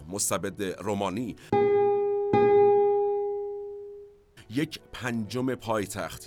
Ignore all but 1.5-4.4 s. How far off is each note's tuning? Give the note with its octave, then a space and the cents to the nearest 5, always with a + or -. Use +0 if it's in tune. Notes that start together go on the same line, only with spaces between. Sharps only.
G#4 -40
G#4 -35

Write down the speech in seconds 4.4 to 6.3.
یک پنجم پایتخت